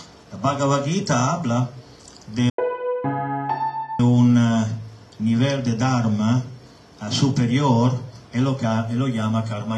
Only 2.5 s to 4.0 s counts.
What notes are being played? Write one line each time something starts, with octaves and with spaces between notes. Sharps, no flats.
B4
C#3
A5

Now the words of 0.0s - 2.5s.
La Bhagavad Gita habla de